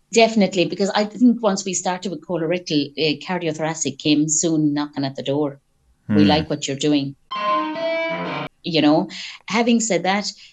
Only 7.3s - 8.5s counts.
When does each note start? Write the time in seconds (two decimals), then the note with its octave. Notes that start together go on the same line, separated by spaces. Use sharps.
7.32 D#5 C6
7.49 D#4
7.75 E4 E5
8.11 F2
8.26 D3 A#4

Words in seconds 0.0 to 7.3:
Definitely, because I think once we started with colorectal, uh, cardiothoracic came soon knocking at the door. Hmm. We like what you're doing,